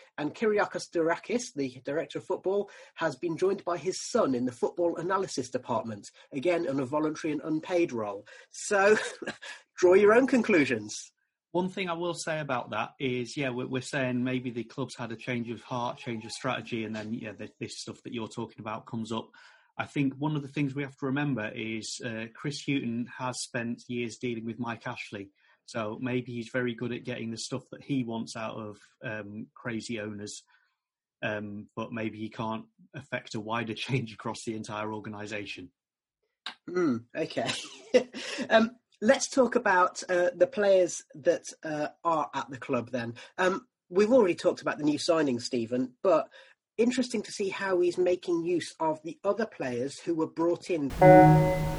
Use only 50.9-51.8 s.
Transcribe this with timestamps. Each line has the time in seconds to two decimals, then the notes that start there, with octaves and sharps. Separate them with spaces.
51.01 D#3 F#3